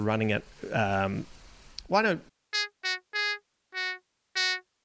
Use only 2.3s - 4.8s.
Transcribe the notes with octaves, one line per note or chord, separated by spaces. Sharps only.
G#4
F#4
G#4
F#4
F#4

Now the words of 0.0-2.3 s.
running it, um, "Why don't